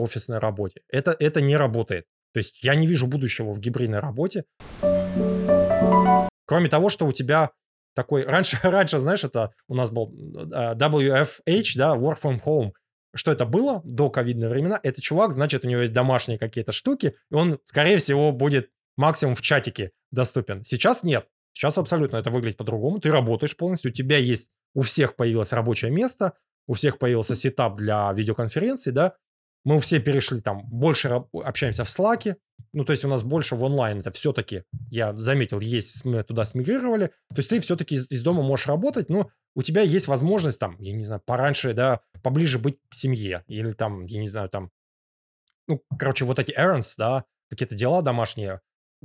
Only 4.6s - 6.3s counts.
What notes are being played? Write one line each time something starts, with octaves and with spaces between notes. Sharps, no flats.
F#2 D5
F#3 A3
F#2 D5
E5
F#3 A3
B5
F#5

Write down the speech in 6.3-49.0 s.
кроме того, что у тебя такой... Раньше, раньше знаешь, это у нас был э, WFH, да, Work from Home. Что это было до ковидные времена? Это чувак, значит, у него есть домашние какие-то штуки, и он, скорее всего, будет максимум в чатике доступен. Сейчас нет. Сейчас абсолютно это выглядит по-другому. Ты работаешь полностью, у тебя есть, у всех появилось рабочее место, у всех появился сетап для видеоконференций, да, мы все перешли там, больше общаемся в Slack, ну, то есть у нас больше в онлайн это все-таки, я заметил, есть, мы туда смигрировали, то есть ты все-таки из, из дома можешь работать, но у тебя есть возможность там, я не знаю, пораньше, да, поближе быть к семье, или там, я не знаю, там, ну, короче, вот эти errands, да, какие-то дела домашние,